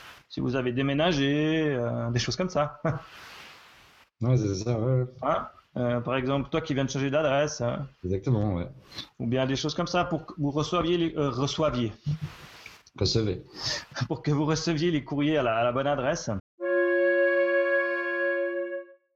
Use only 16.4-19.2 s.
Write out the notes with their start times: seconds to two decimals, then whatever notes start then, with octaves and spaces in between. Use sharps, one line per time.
16.60 F4 C#5